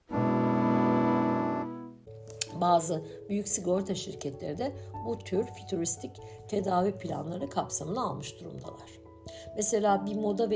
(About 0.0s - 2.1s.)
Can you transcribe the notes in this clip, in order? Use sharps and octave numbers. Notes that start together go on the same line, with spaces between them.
F#2 B2 G#3 B3 D4 E4